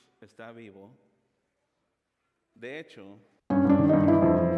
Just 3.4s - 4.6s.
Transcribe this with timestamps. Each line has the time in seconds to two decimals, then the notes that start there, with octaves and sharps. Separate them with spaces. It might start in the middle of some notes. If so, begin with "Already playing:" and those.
3.50 G2 C#4
3.65 G2 D4
3.79 D#3
3.89 G2 D#4
4.08 E3 E4
4.22 F2
4.36 E3